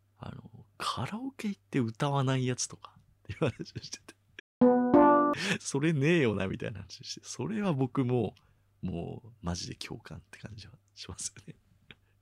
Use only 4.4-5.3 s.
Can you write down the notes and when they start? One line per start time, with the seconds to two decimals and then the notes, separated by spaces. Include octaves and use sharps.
4.61 B3
4.94 D4 F4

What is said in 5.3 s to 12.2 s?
それねえよなみたいな話をして、それは僕も、もう、マジで共感って感じはしますよね。